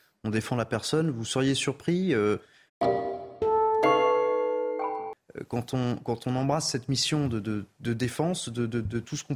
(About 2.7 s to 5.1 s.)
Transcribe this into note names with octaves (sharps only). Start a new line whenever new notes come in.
B1 F#2 G3 F5
A4
C#3 D#4 B4 D#5 C#6 C7
G5 G#5 B5